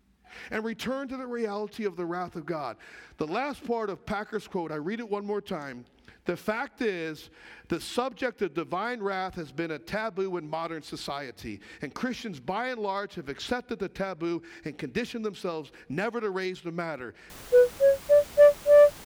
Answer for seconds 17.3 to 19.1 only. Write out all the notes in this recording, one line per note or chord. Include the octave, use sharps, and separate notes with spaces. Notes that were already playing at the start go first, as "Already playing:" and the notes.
B4
C#5
D5
D5
D5